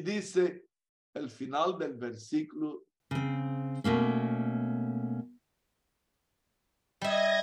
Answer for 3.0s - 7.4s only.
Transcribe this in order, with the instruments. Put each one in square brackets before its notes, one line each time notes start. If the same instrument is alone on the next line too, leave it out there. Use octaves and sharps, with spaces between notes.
[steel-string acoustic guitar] C#3 C4
B2 A3 A#3 C#4
[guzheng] G3 E5 [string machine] D#5 G#6 A#6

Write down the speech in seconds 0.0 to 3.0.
dice el final del versículo